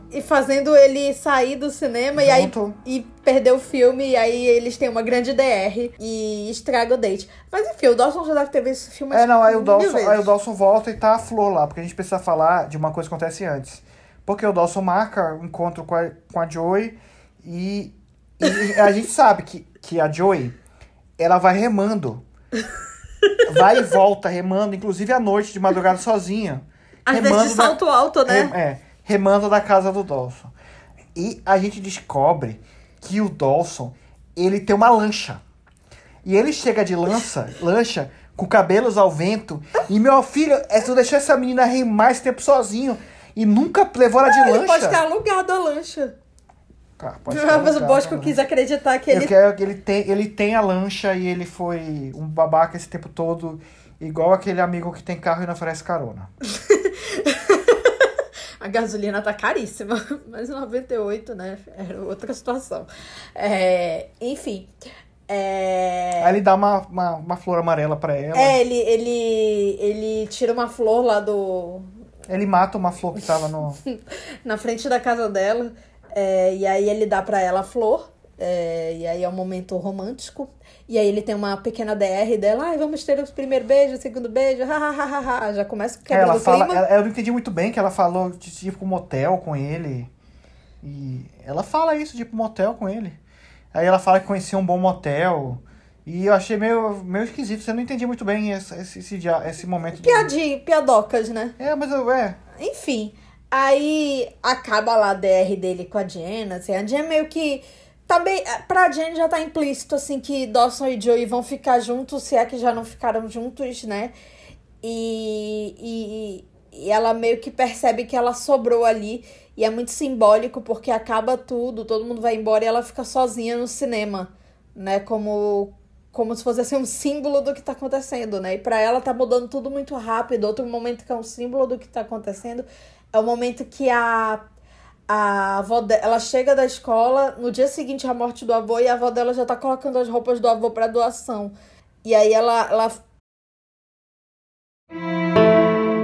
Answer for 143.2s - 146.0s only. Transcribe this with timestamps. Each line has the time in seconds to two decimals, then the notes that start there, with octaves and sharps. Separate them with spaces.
144.91 F3 E4
145.36 A3